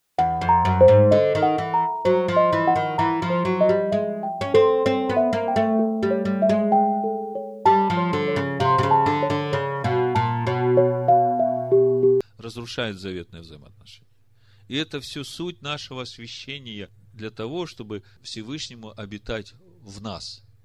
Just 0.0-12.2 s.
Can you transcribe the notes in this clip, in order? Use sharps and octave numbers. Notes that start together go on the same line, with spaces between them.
E2 F#5
F2
A#5
F#2
C5
G#2
D3 D#5
D#3
F#5
E3
A#5
F#3 C5
F3
D#5
E3
F#5
D#3
E3 A#5
F3
C5
F#3
D#5
G3
G#3 E5
G5
C#4
C4 A4
C4 C#5
B3
E5
A#3
G5
A3
A4
G3
C#5
G3
E5
G#3
G5
A4
C#5
G3 A5
F3
C#5
D3
C#5
C#3
C3 F5
C3
C#3
A5
D3
C#5
D3
C#3 C#5
B2 F5
A#2 A5
B2 C#5
C#5
F5
E5
G4
G4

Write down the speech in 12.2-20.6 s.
разрушает заветные взаимоотношения. И это все суть нашего освящения для того, чтобы Всевышнему обитать в нас.